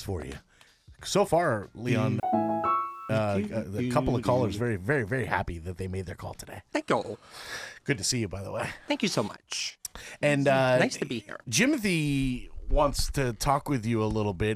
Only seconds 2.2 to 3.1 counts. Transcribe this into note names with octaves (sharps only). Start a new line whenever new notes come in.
F#5
A2 E3 E5 G#5
E5 G#5
C#6 E6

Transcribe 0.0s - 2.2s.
for you. So far, Leon,